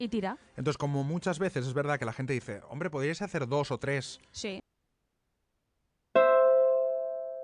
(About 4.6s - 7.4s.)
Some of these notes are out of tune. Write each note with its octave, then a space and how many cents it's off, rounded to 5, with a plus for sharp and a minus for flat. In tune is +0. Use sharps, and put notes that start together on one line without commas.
C5 +0 E5 +0